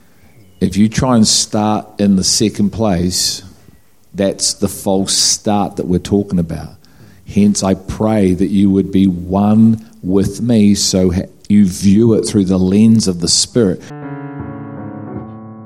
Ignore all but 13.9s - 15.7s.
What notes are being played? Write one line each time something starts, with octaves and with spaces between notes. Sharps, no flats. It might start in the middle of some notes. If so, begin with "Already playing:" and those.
Already playing: D3
C#3
A2
G#2
B2
A2